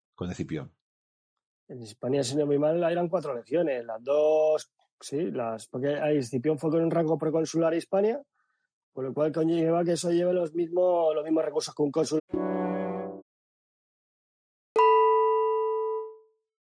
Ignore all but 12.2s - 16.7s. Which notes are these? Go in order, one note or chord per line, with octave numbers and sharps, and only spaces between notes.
G2 F#3 D4 E4 F#4
A4 B5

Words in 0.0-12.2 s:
con Escipión? En España, si no muy mal, eran cuatro legiones. Las dos, sí, las, porque Escipión fue con un rango preconsular a Hispania, por lo cual conlleva que eso lleve los mismos, los mismos recursos que un cónsul